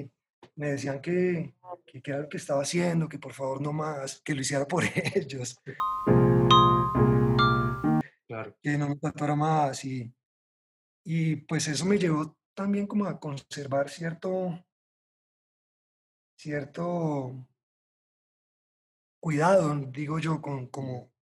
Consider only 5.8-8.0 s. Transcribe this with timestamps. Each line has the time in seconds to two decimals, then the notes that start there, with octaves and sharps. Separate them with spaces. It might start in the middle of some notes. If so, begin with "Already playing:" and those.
Already playing: C6 D#6
6.07 C2 A#2 F3 G#3
6.51 C6 D#6
6.95 C2 A#2 G#3
7.39 D6 F6
7.84 D#3 A#3